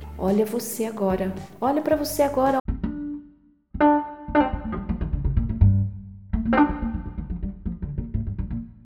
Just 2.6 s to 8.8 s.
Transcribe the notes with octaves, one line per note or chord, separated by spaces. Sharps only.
C4
D4
C4
D4
C4
D4
C4
C4
A3
F3
G3
F3
D#3
D3
C3
A#2
A2
G2
A3
A#3
C4
D4
D4
A#3
F3
F3
D#3
F3
G3
F3
D3
A#2
A2
G2
G2
A#2